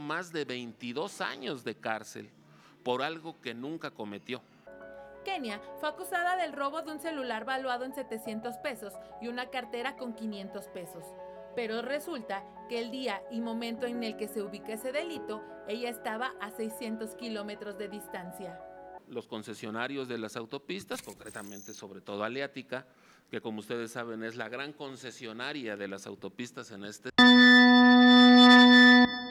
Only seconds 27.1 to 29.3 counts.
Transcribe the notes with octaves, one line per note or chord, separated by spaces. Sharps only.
B3 A6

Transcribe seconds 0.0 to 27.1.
más de 22 años de cárcel por algo que nunca cometió. Kenia fue acusada del robo de un celular valuado en 700 pesos y una cartera con 500 pesos. Pero resulta que el día y momento en el que se ubica ese delito, ella estaba a 600 kilómetros de distancia los concesionarios de las autopistas, concretamente sobre todo Aleática, que como ustedes saben es la gran concesionaria de las autopistas en este